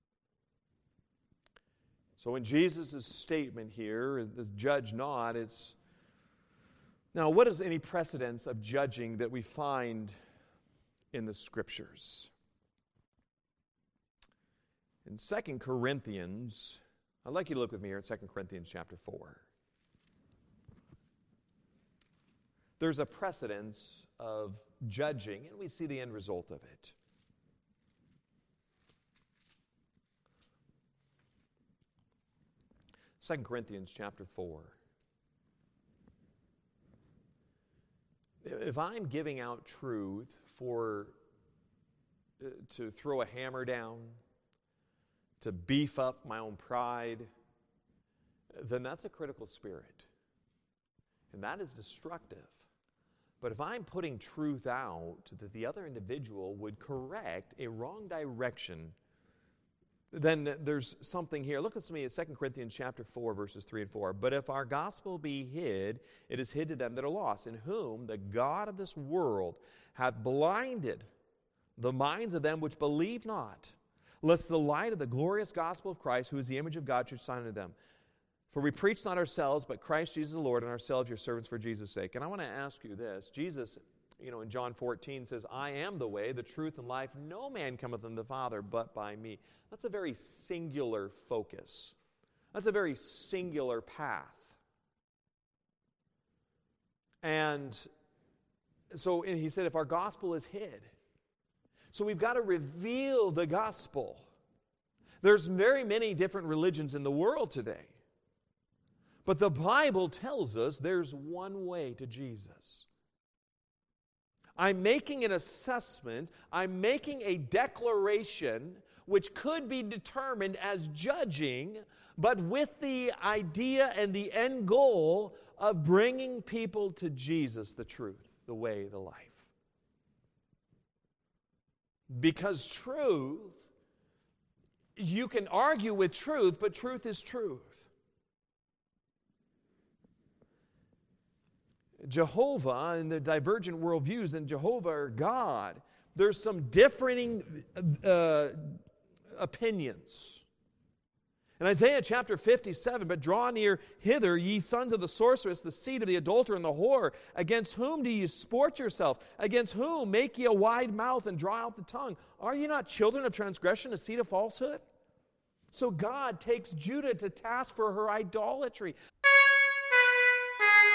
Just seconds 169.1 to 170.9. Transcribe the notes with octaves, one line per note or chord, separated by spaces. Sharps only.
C#5
B4
G#4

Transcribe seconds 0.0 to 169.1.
So, in Jesus' statement here, the judge not, it's now, what is any precedence of judging that we find in the scriptures? In 2 Corinthians, I'd like you to look with me here at 2 Corinthians chapter 4. There's a precedence of judging, and we see the end result of it. 2 Corinthians chapter 4. If I'm giving out truth for uh, to throw a hammer down, to beef up my own pride, then that's a critical spirit. And that is destructive. But if I'm putting truth out that the other individual would correct a wrong direction, then there's something here. Look at me at 2 Corinthians chapter 4, verses 3 and 4. But if our gospel be hid, it is hid to them that are lost, in whom the God of this world hath blinded the minds of them which believe not, lest the light of the glorious gospel of Christ, who is the image of God, should shine unto them. For we preach not ourselves, but Christ Jesus the Lord, and ourselves your servants for Jesus' sake. And I want to ask you this Jesus you know, in John 14 says, I am the way, the truth, and life. No man cometh unto the Father but by me. That's a very singular focus. That's a very singular path. And so and he said, if our gospel is hid, so we've got to reveal the gospel. There's very many different religions in the world today. But the Bible tells us there's one way to Jesus. I'm making an assessment, I'm making a declaration which could be determined as judging, but with the idea and the end goal of bringing people to Jesus, the truth, the way, the life. Because truth, you can argue with truth, but truth is truth. Jehovah and the divergent worldviews and Jehovah or God, there's some differing uh, opinions. In Isaiah chapter 57, but draw near hither, ye sons of the sorceress, the seed of the adulterer and the whore. Against whom do ye sport yourselves? Against whom make ye a wide mouth and draw out the tongue? Are ye not children of transgression, a seed of falsehood? So God takes Judah to task for her idolatry.